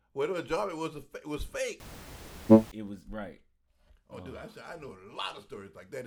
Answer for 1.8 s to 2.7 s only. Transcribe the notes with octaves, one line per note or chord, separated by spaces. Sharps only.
A2